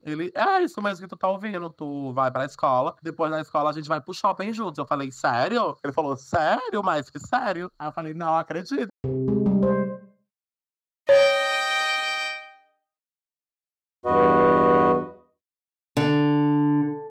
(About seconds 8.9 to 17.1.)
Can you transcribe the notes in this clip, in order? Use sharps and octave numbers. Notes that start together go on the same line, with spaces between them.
C3
G#3
G3
C5
C#5 D#5 G5
E2 G2 F#4 B4 D#5
D3